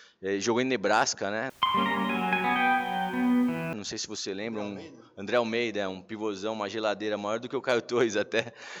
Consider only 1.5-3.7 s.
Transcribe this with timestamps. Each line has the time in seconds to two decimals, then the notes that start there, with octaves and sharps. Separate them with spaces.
1.63 C6
1.74 G3 A#3 C#4
1.86 A#5
2.09 F#3 G#5
2.33 G#5
2.44 B3
2.56 G5
2.79 F#3
3.13 B3
3.48 E3